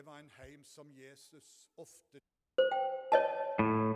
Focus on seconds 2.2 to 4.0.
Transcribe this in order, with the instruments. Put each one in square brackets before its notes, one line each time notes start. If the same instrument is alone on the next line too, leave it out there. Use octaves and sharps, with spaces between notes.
[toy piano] C5
G5
C#5 D#5 A5
[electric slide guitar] A2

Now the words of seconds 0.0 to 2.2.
var en heim som Jesus ofte